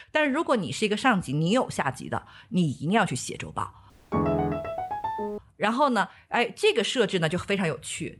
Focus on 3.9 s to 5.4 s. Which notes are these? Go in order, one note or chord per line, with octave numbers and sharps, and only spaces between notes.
E2 D3 G#3 C#6
E5
F#5
E5
E5
F#5
G#5
A5
G#3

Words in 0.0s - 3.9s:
但是如果你是一个上级，你有下级的，你一定要去写周报。